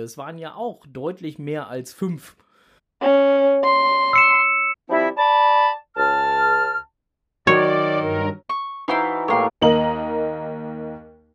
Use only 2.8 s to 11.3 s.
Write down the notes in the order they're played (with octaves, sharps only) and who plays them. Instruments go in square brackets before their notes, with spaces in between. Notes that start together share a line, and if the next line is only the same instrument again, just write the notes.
[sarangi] C#4
C6
[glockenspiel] E6 C#7 E7
[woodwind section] F3 G3 C4 E4
D5 A5 B5
C#2 A5 F6
[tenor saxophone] D#3 [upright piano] F#3 [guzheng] C#5 [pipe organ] D5
[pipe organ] G2 A#4
[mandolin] C#6
[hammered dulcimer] E3 D#4 F#4 [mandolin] E4 C5 F5
[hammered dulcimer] A2 A#3 G4 [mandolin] C#5 C6
[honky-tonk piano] D#2 A#3 D#5 A#5 F#7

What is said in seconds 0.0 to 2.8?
Es waren ja auch deutlich mehr als fünf.